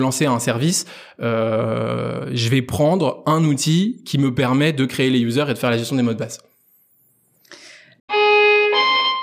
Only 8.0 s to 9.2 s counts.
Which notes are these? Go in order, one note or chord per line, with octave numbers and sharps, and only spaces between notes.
G#4
C6